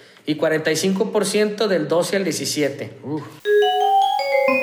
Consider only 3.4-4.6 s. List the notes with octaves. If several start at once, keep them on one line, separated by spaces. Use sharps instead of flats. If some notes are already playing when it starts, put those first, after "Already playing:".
G#4
F#5
G5
G#5
C#5
C5
C4